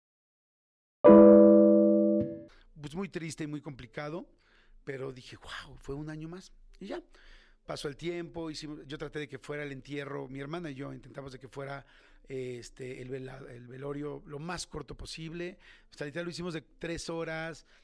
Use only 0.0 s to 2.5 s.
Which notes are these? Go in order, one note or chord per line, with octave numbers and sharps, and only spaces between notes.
G#3 E4 B4 D5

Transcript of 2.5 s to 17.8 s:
pues muy triste y muy complicado. Pero dije, wow, fue un año más. Y ya. Pasó el tiempo, hicimos, yo traté de que fuera el entierro, mi hermana y yo intentamos de que fuera este, el velorio lo más corto posible. Hasta literal lo hicimos de tres horas,